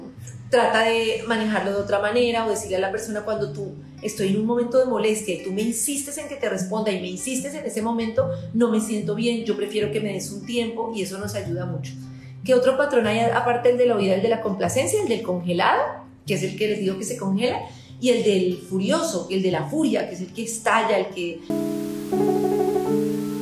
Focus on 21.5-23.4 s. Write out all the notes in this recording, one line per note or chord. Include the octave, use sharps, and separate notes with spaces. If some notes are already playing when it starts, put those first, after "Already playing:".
Already playing: D3 G#3 E4
D3 G#3 F#4 G#4
F#4
G#4
F#4
G#4
F#4
G#4
F#4
D3 G#3 A4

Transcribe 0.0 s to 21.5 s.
trata de manejarlo de otra manera o decirle a la persona cuando tú estoy en un momento de molestia y tú me insistes en que te responda y me insistes en ese momento, no me siento bien, yo prefiero que me des un tiempo y eso nos ayuda mucho. ¿Qué otro patrón hay aparte del de la huida, el de la complacencia, el del congelado, que es el que les digo que se congela? Y el del furioso, el de la furia, que es el que estalla, el que